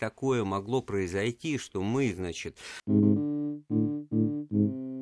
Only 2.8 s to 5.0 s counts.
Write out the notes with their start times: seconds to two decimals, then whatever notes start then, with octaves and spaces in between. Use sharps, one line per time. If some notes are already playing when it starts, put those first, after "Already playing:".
2.88 G#2 C3
3.02 C3
3.16 D3
3.71 A2 D3
4.11 A2 D3
4.52 G#2 C3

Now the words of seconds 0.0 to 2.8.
такое могло произойти, что мы, значит,